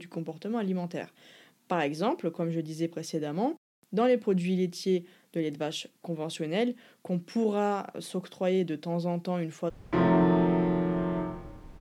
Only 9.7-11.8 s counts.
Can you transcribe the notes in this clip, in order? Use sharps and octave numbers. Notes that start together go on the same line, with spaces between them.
C3 D#3 F3 F#3 A3 C4